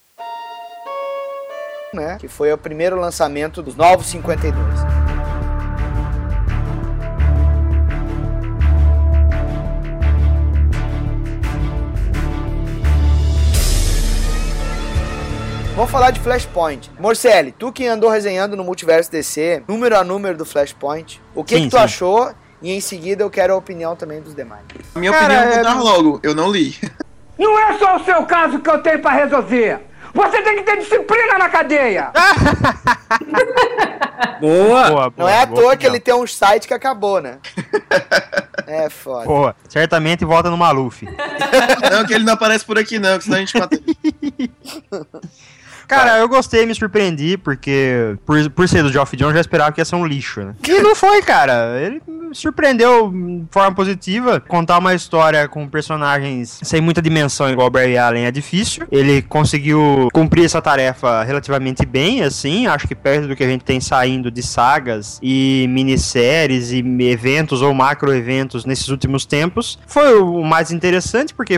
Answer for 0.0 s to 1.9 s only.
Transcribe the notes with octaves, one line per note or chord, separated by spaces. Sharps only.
F5 A#5
C#5
D5 E5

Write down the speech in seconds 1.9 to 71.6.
né? Que foi o primeiro lançamento dos Novos 52. Vamos falar de Flashpoint. Morcelli, tu que andou resenhando no Multiverso DC, número a número do Flashpoint, o que, Sim, que tu sim. achou? E em seguida eu quero a opinião também dos demais. A minha Cara, opinião é mudar logo, eu não li. Não é só o seu caso que eu tenho pra resolver. Você tem que ter disciplina na cadeia. Boa! Boa, Não é à boa toa que ele tem um site que acabou, né? É foda. Porra, certamente volta no Maluf. Não, que ele não aparece por aqui não, que senão a gente mata ele. Cara, eu gostei, me surpreendi, porque por, por ser do Geoff Jones, eu já esperava que ia ser um lixo, né? E não foi, cara. Ele me surpreendeu de forma positiva. Contar uma história com personagens sem muita dimensão, igual o Barry Allen, é difícil. Ele conseguiu cumprir essa tarefa relativamente bem, assim. Acho que perto do que a gente tem saindo de sagas e minisséries e eventos ou macro eventos nesses últimos tempos. Foi o mais interessante, porque